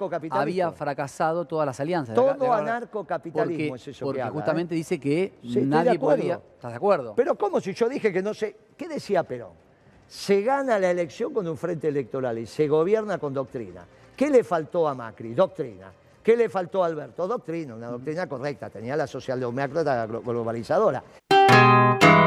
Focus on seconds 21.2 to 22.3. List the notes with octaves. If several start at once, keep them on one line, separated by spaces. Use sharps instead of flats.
G4
B2 G#3
G2 E3 G#3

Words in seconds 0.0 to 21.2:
había, fracasado todas las alianzas. Todo De de anarcocapitalismo porque, es eso que Porque habla, justamente ¿eh? dice que Sí, nadie podía... ¿Estás de acuerdo? Pero ¿cómo si yo dije que no sé? ¿Qué decía Perón? Se gana la elección con un frente electoral y se gobierna con doctrina. ¿Qué le faltó a Macri? Doctrina. ¿Qué le faltó a Alberto? Doctrina, una doctrina correcta. Tenía la socialdemócrata globalizadora.